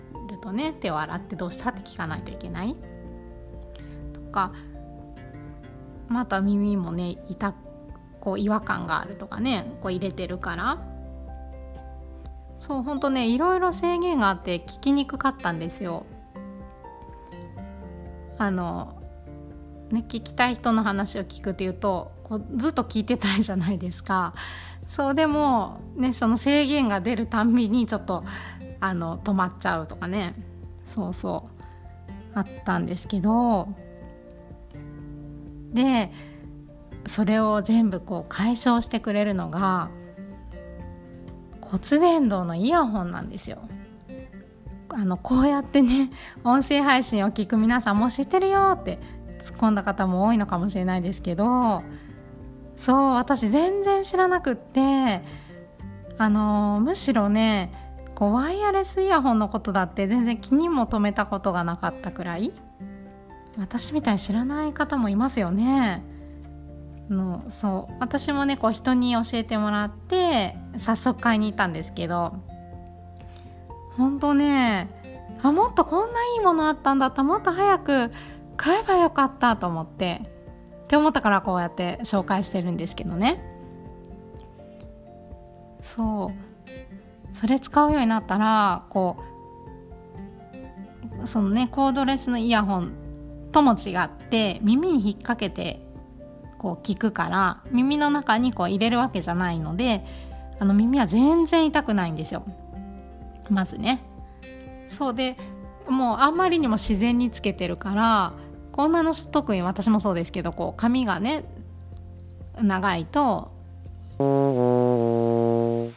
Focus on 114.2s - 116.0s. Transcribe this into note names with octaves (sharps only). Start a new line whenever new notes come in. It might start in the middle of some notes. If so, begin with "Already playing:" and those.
Already playing: C#3
B2
A#2